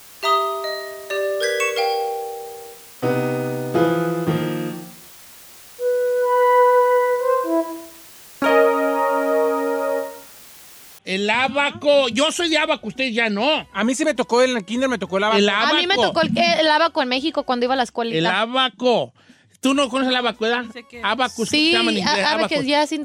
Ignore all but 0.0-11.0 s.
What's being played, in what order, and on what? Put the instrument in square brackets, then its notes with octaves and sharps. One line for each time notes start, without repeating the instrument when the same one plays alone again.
[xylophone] G4 E5 A#5 D#6 G7
D#5
G4 D5
A#4 B4 G6 G#6 B6
C#6 C#7 E7
A#4 F5 G5
[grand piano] C3 B3 D#4
E3 F3 F4 G#4 B4
D#3 F3 A#3
[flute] B4
[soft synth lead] B5
C5
E4
[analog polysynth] C#4 A#4 D#5